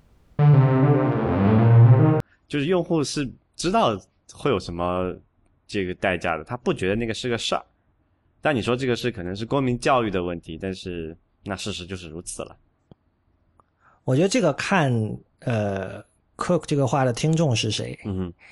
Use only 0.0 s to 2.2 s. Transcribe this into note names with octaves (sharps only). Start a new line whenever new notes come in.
D3
C3
C3
D3
C3
A#2
A2
F2
G2
A2
A#2
A#2
C3
D#3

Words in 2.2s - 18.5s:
就是用户是知道会有什么这个代价的，他不觉得那个是个事儿。但你说这个是可能是公民教育的问题，但是那事实就是如此了。我觉得这个看呃 Cook 这个话的听众是谁，嗯，